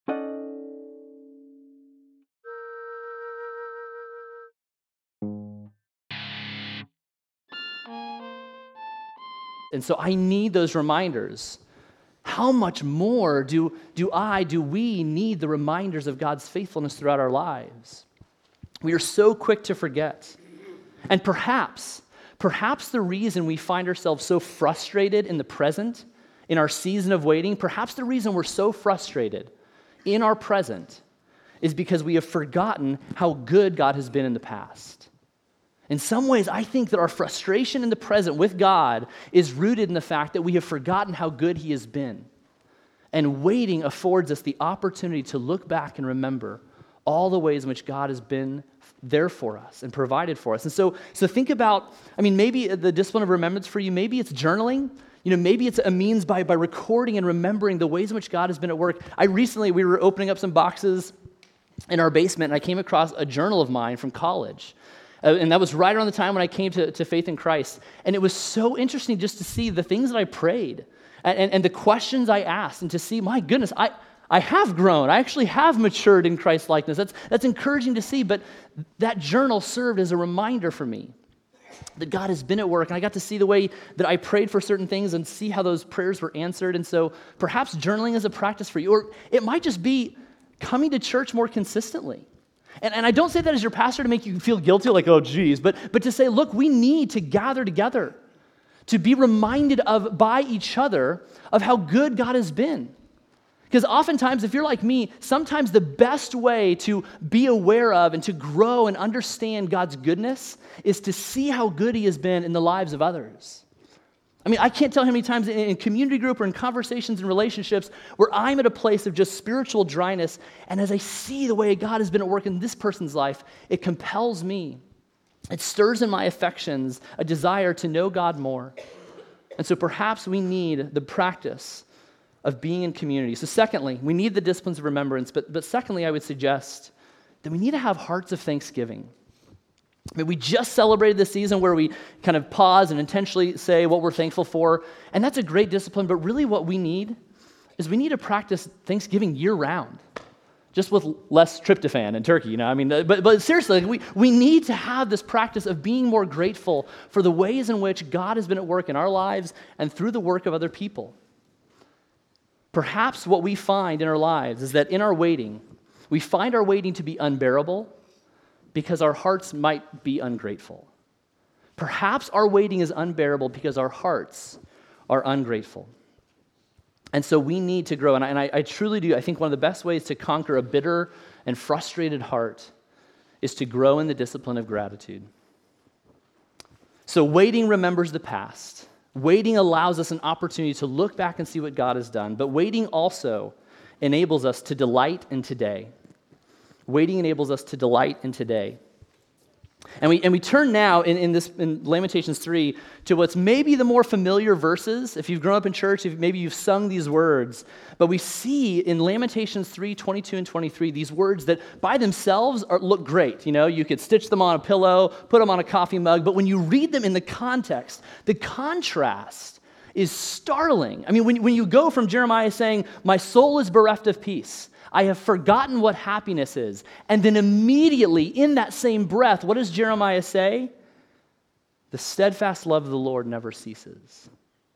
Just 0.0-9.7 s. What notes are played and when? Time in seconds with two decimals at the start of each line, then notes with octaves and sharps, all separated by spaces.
0.08 C#4 D#4 A4 D5 D#5 F#5
2.46 A#4 E6 G6
5.22 G#2
6.11 G#2 C#3
7.50 F6 A6
7.88 A#3 G#5
8.22 C5
8.77 A5
9.19 C6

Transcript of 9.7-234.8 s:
And so I need those reminders. How much more do, do I, do we need the reminders of God's faithfulness throughout our lives? We are so quick to forget. And perhaps, perhaps the reason we find ourselves so frustrated in the present, in our season of waiting, perhaps the reason we're so frustrated in our present is because we have forgotten how good God has been in the past. In some ways, I think that our frustration in the present with God is rooted in the fact that we have forgotten how good He has been. And waiting affords us the opportunity to look back and remember all the ways in which God has been there for us and provided for us. And so, so think about, I mean, maybe the discipline of remembrance for you, maybe it's journaling. You know, maybe it's a means by, by recording and remembering the ways in which God has been at work. I recently, we were opening up some boxes in our basement, and I came across a journal of mine from college. Uh, and that was right around the time when I came to, to faith in Christ. And it was so interesting just to see the things that I prayed and, and, and the questions I asked, and to see, my goodness, I, I have grown. I actually have matured in Christ likeness. That's, that's encouraging to see, but that journal served as a reminder for me that God has been at work. And I got to see the way that I prayed for certain things and see how those prayers were answered. And so perhaps journaling is a practice for you, or it might just be coming to church more consistently. And, and I don't say that as your pastor to make you feel guilty, like, oh, geez, but, but to say, look, we need to gather together, to be reminded of by each other of how good God has been. Because oftentimes, if you're like me, sometimes the best way to be aware of and to grow and understand God's goodness is to see how good He has been in the lives of others. I mean, I can't tell how many times in, community group or in conversations and relationships where I'm at a place of just spiritual dryness, and as I see the way God has been at work in this person's life, it compels me. It stirs in my affections a desire to know God more. And so perhaps we need the practice of being in community. So, secondly, we need the disciplines of remembrance, but, but secondly, I would suggest that we need to have hearts of thanksgiving. I mean, we just celebrated this season where we kind of pause and intentionally say what we're thankful for, and that's a great discipline, but really what we need is we need to practice Thanksgiving year round. Just with less tryptophan in turkey, you know. I mean, but, but seriously, we, we need to have this practice of being more grateful for the ways in which God has been at work in our lives and through the work of other people. Perhaps what we find in our lives is that in our waiting, we find our waiting to be unbearable because our hearts might be ungrateful. Perhaps our waiting is unbearable because our hearts are ungrateful. And so we need to grow. And I, and I, I truly do. I think one of the best ways to conquer a bitter and frustrated heart is to grow in the discipline of gratitude. So, waiting remembers the past. Waiting allows us an opportunity to look back and see what God has done. But waiting also enables us to delight in today. Waiting enables us to delight in today. And we, and we turn now in, in, this, in Lamentations 3 to what's maybe the more familiar verses. If you've grown up in church, if maybe you've sung these words. But we see in Lamentations 3 22 and 23 these words that by themselves are, look great. You know, you could stitch them on a pillow, put them on a coffee mug. But when you read them in the context, the contrast is startling. I mean, when, when you go from Jeremiah saying, My soul is bereft of peace, I have forgotten what happiness is. And then immediately, in that same breath, what does Jeremiah say? The steadfast love of the Lord never ceases,